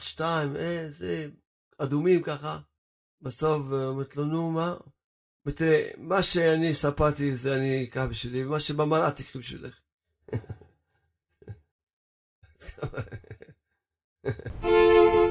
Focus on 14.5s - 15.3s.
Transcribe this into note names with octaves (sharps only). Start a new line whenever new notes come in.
F4 A4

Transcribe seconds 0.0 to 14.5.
שתיים, איזה, אדומים ככה. בסוף אומרת לו, נו, מה? ותראה, מה שאני ספרתי זה אני אקח בשבילי, ומה שבמראה תקחי בשבילך.